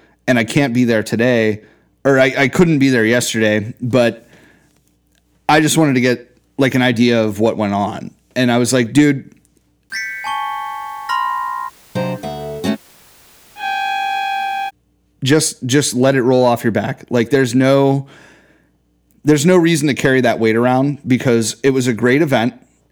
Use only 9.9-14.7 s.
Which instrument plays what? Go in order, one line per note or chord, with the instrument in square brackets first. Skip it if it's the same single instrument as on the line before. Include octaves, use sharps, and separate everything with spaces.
[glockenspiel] G6 A6 B6 C#7
G#5 A5 C#6 G7
B5 C6 F6 A#6
[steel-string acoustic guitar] C3 F#3 D4 C5 D#5 A#5
D2 E5 F#5
D#3 A3 A#3 C#4 F#4
[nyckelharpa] G5 G#5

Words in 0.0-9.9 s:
and I can't be there today, or I, I couldn't be there yesterday, but I just wanted to get like an idea of what went on. And I was like, dude,